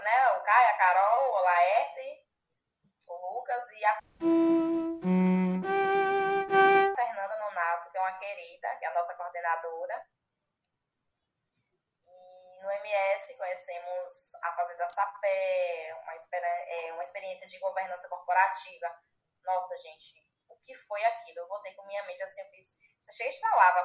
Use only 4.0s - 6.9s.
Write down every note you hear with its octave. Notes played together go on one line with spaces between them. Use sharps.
E4
F#3
G4
G4